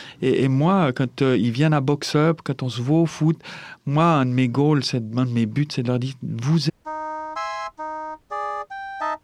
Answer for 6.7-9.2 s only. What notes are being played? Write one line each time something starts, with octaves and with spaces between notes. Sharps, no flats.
D#4
E5 G#5 C6 E6
D#4
G#4 D5
G5
D#4 D#5 E5 A5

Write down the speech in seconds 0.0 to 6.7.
Et, et moi, quand euh, ils viennent à Box Up, quand on se voit au foot, moi, un de mes goals, c'est un de mes buts, c'est de leur dire vous